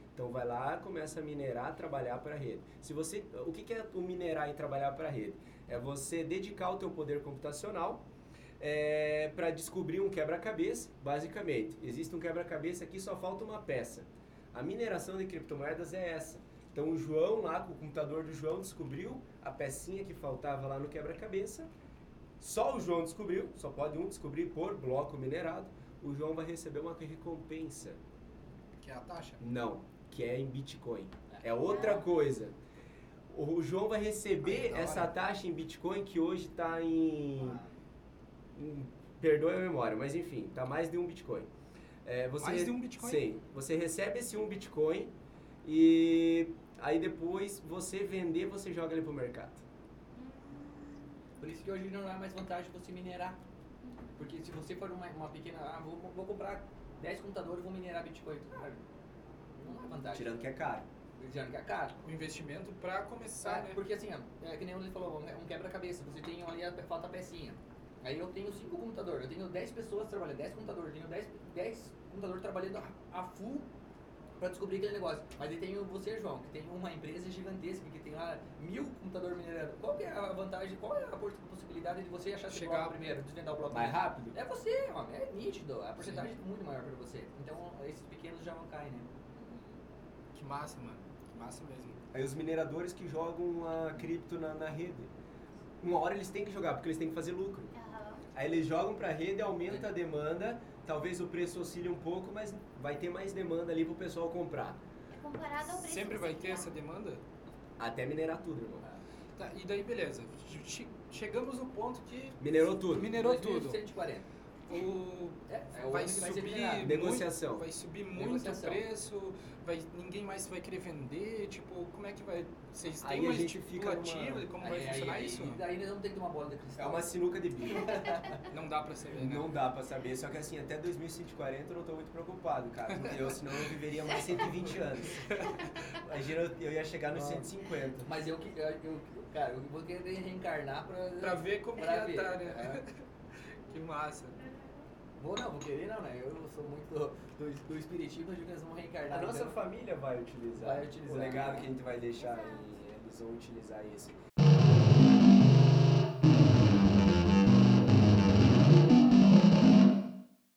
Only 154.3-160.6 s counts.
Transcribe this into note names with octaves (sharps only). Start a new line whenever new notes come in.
D3 F3
B2 D3
G#2 C3
G#2 C3
B2 D3
G#3 C4
G3 B3
C3 D#3
C3 D#3
B2 D3
G#2 C3
G2 B2
G#2
G2
G2
F2 G#2
G2
F2
G2
G2 B2
G#2 C3
F2 G#2
G2
F2 G#2
G#2 C3
G2 B2
B2 D3
D3 F3
B3 D4
G3 B3
G3
F3 G#3
F3 G#3
G#3 C4
G3 B3